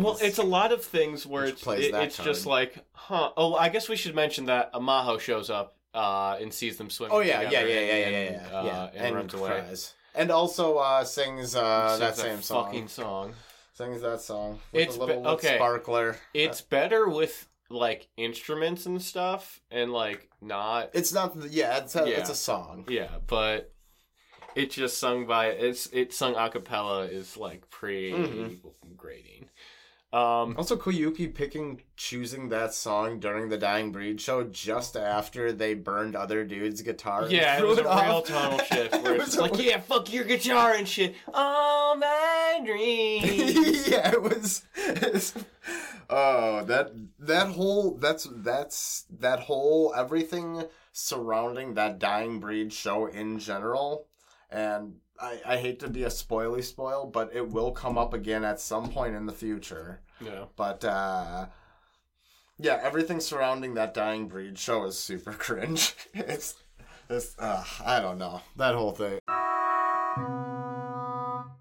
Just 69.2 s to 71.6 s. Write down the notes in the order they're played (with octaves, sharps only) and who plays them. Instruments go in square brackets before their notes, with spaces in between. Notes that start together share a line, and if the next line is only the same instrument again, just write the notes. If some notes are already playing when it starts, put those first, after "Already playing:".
[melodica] E4 F#4 D#5 [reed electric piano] E6
[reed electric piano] C3 [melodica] B3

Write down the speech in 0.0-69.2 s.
well, it's a lot of things where Which it's it- it's just like, huh? Oh, I guess we should mention that Amaho shows up uh, and sees them swimming. Oh yeah, yeah, yeah, yeah, yeah, and, yeah, and, yeah, uh, yeah. and, runs away. cries. And also uh, sings uh, Sings that same song. fucking song. Sings that song. With It's a little be- okay. sparkler. It's better with like instruments and stuff, and like not It's not. Yeah, it's a, Yeah. it's a song. Yeah, but it's just sung by it's it sung a cappella is like pretty Mm-hmm. grating. Um Also, Koyuki picking choosing that song during the Dying Breed show just after they burned other dudes' guitars. and yeah, it threw was a real off. tonal shift where It it's was just like, a- yeah, fuck your guitar and shit. All my dreams. yeah, it was. it's- oh, that that whole that's that's that whole everything surrounding that dying breed show in general, and I I hate to be a spoily spoil, but it will come up again at some point in the future. yeah. But uh yeah, everything surrounding that dying breed show is super cringe. It's it's uh, I don't know that whole thing.